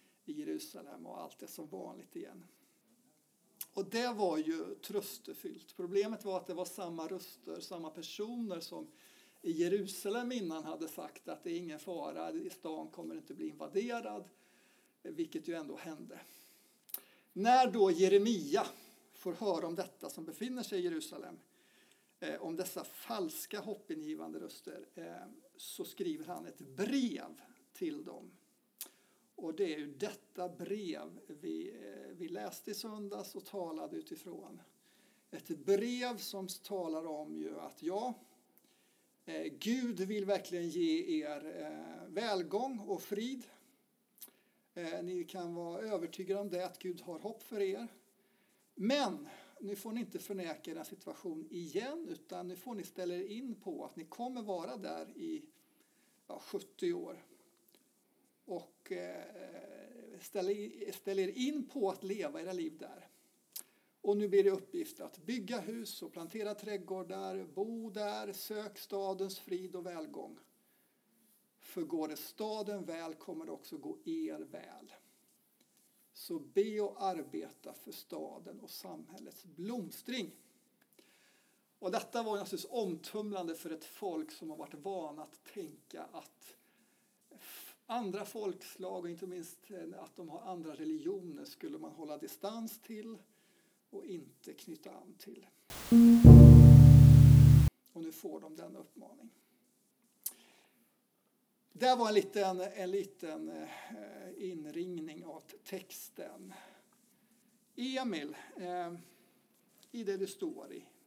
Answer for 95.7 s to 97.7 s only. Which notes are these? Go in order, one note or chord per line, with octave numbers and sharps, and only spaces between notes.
A#3
D2 A#2 D3